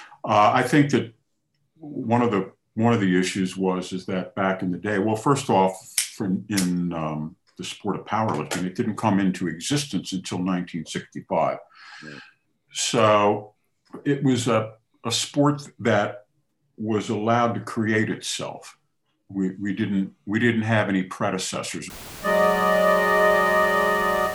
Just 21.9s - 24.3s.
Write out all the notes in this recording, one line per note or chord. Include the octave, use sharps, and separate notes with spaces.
F#3 G#3 D5 D#5